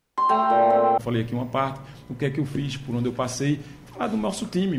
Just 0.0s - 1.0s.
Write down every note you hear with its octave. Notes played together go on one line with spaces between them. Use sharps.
C6
A3 G5 A#5
A#2
C4